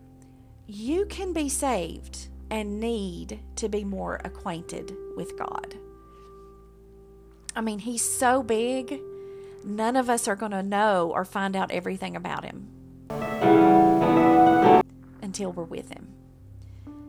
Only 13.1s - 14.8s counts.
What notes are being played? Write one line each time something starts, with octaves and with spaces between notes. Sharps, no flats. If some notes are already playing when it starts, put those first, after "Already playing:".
Already playing: D3 A3 D4
E5
C#3 E3 G3 F#5
E3 B3 D4 F#5
E5
F#5
F#5
D3 F#3 A3 D4 G4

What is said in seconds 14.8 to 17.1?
until we're with Him.